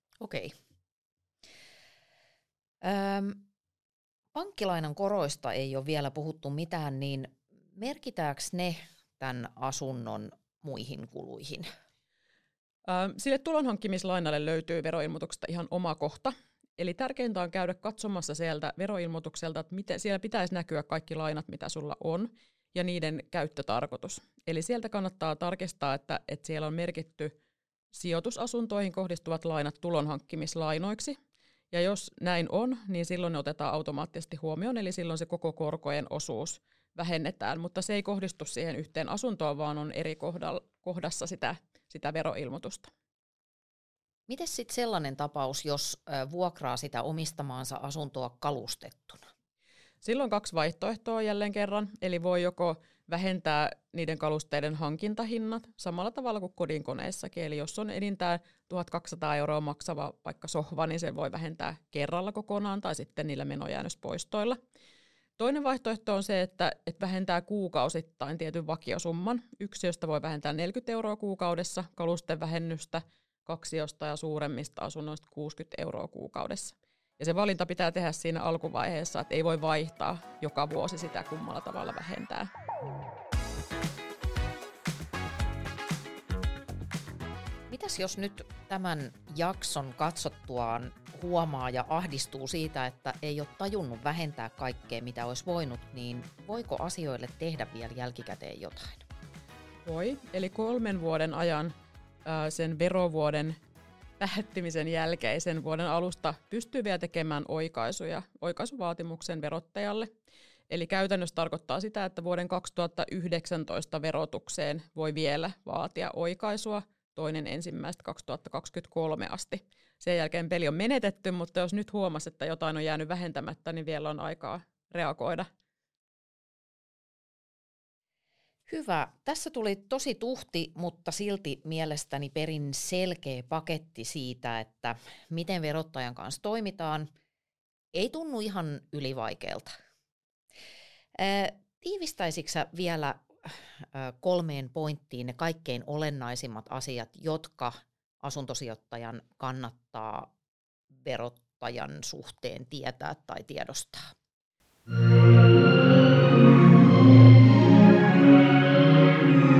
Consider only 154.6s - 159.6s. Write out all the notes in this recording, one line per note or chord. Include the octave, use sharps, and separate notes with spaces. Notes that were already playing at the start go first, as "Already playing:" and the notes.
A#2 F3 A#3 F6
F6
C#3 F#3 C4
F#6
C#3 F3 A#3 D#6
C#6
A#2 F#3 C4 C6
C6
F3 G#3 C#4 A#5
G#5
C#3 F#3 C#4 F#5
F#5
D#3 F#3 C#4 C6
C#3 F3 C4 D#6